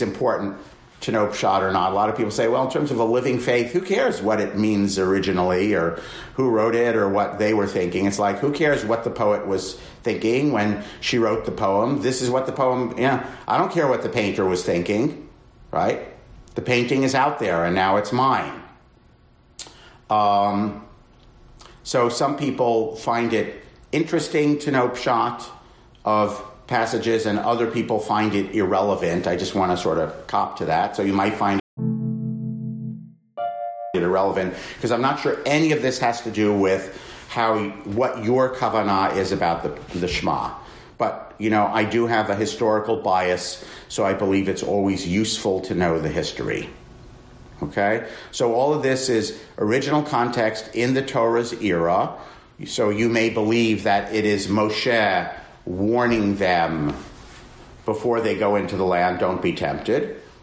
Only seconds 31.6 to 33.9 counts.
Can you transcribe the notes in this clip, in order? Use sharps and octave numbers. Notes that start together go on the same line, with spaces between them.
C3 E3 A3
D5 F5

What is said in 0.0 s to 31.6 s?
important to know pshat or not? A lot of people say, well, in terms of a living faith, who cares what it means originally, or who wrote it, or what they were thinking? It's like who cares what the poet was thinking when she wrote the poem? This is what the poem. Yeah, I don't care what the painter was thinking, right? The painting is out there, and now it's mine. Um, so some people find it interesting to know pshat of passages, and other people find it irrelevant. I just want to sort of cop to that. So you might find